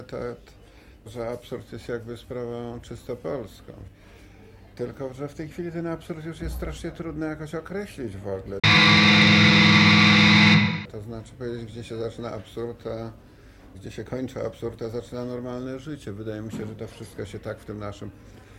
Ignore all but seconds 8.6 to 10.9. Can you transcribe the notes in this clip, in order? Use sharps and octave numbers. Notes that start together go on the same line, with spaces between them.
G#2 E3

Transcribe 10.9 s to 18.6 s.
To znaczy powiedzieć, gdzie się zaczyna absurd, a gdzie się kończy absurd, a zaczyna normalne życie. Wydaje mi się, że to wszystko się tak w tym naszym